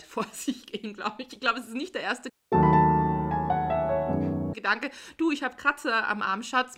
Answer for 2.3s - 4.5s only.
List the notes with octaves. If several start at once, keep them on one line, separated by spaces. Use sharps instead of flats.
D#2 D#3 F#3 A3 A5
B5
A5
G#5
F#5
E5
C#5
F#2 D#3 G#3 B3